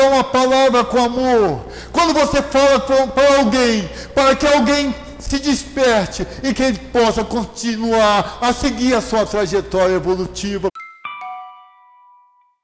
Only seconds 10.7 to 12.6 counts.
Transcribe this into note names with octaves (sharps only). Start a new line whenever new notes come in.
E6 C7
B5 D6
F#5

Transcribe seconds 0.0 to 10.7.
uma palavra com amor, quando você fala para alguém, para que alguém se desperte e que ele possa continuar a seguir a sua trajetória evolutiva